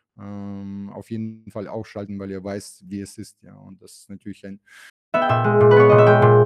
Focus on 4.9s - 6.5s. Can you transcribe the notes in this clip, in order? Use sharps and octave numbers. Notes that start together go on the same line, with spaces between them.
B3 E5
G5
A#2 E5
G#3
A#2
B4
B3 C#5
A#2 D#5
E5
G#3 G5
A#2